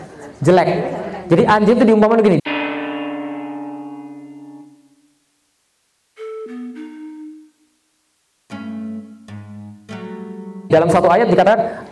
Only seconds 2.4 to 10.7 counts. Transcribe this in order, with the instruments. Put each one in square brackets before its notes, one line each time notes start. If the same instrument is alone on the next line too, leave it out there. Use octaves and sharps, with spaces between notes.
[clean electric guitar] C#3 D4 D#4
[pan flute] A4
B3
D#4
[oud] G2 A3 C#4
G#2
F#3 G3 A3